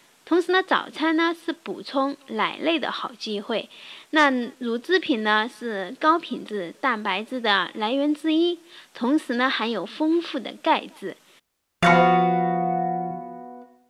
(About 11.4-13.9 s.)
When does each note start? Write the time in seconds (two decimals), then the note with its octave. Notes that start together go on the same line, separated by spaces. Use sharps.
11.83 F3 B3 F#4 F5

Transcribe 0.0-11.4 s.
同时呢，早餐呢是补充奶类的好机会。那乳制品呢是高品质蛋白质的来源之一，同时呢含有丰富的钙质。